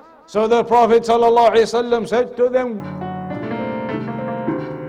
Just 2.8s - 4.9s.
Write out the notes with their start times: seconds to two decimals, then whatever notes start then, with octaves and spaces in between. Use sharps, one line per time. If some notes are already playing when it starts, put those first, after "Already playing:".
Already playing: F#1 F#2 D3
3.01 F#4
3.30 C2 A#2 D4
3.43 A3
3.51 A#3
3.59 C4
3.89 C2 C3 D#3 A3
4.08 A#3
4.18 C4
4.28 A#3
4.47 D2 C3 D#3 C4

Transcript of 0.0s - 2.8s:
So the Prophet ﷺ said to them,